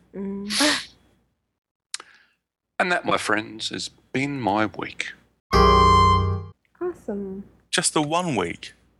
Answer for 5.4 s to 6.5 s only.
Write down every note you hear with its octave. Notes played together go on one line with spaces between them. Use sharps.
B1 F#2 D#3 G4 G#4 C6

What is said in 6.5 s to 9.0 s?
Awesome. Just the one week.